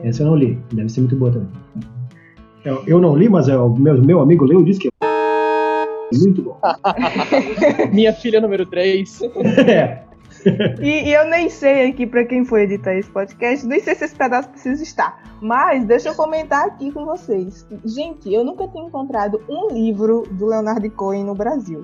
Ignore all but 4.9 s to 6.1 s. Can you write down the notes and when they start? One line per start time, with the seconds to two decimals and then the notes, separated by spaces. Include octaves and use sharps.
5.02 D#4 A4 G#5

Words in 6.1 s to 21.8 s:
muito bom. Minha filha número 3. é. e, e, eu nem sei aqui para quem foi editar esse podcast, nem sei se esse pedaço precisa estar. Mas deixa eu comentar aqui com vocês. Gente, eu nunca tinha encontrado um livro do Leonardo Cohen no Brasil.